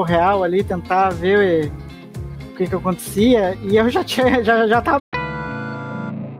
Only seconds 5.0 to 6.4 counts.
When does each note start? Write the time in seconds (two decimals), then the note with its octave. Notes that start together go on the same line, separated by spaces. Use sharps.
5.14 C#2 D#3 A3 D4 E4 B4 F5 F#6
5.48 A2 C#3
5.90 F3 G3 A3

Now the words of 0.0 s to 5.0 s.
real ali, tentar ver o que que acontecia, e eu já tinha, já, já tava